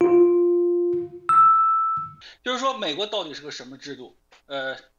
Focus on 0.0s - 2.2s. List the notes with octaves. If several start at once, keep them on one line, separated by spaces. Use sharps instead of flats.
F4
E6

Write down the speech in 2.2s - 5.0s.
就是说美国到底是个什么制度？呃。